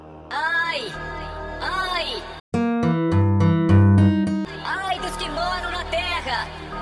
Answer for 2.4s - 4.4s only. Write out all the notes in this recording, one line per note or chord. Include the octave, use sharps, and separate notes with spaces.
A#3
E3
G2
E3
G2
D#4
D#4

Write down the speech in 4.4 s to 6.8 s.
Ai dos que moram na terra!